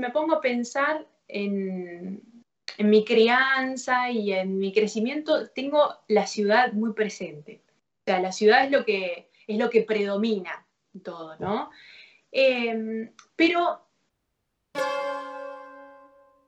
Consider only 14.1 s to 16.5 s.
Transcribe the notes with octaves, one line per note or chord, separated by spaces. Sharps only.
C#4 C5